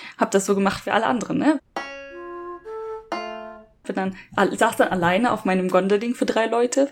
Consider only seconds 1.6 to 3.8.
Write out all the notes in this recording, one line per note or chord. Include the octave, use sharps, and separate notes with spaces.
C#4
F4
A4
A3 F4